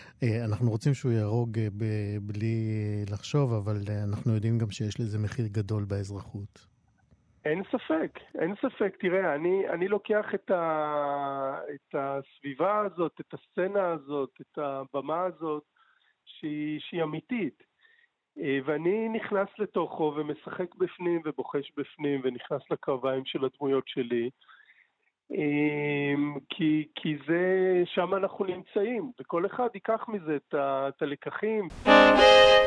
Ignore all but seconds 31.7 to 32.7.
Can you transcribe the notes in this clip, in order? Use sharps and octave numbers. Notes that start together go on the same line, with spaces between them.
G#3 C4 D4
G#4 C5 D#5